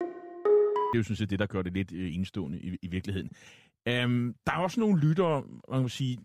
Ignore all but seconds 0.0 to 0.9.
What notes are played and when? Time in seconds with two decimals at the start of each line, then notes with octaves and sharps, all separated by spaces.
0.01 F4
0.45 G#4
0.76 B5